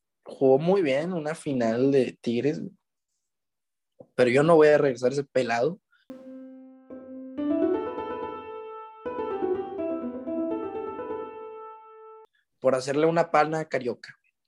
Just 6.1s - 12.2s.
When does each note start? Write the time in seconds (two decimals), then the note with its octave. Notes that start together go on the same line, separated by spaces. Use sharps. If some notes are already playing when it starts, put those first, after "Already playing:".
Already playing: C4
6.90 C4
7.38 D4
7.50 E4
7.62 F#4
7.74 A4
7.86 B4
7.98 A4
8.10 B4
8.23 A4
9.06 B4
9.18 A4
9.31 G4
9.42 F#4
9.55 G4
9.78 E4
9.90 C4
10.02 B3
10.14 C4
10.27 E4
10.38 E4
10.51 A4
10.63 G4
10.75 A4
10.87 A4
10.98 B4
11.10 A4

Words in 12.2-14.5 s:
por hacerle una palma a Carioca.